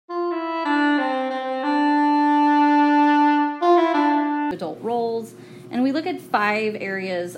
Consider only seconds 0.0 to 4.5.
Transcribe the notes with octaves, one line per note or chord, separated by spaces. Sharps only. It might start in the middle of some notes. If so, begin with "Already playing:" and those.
F4
E4
D4
C4
C4
D4
F4
E4
D4
D4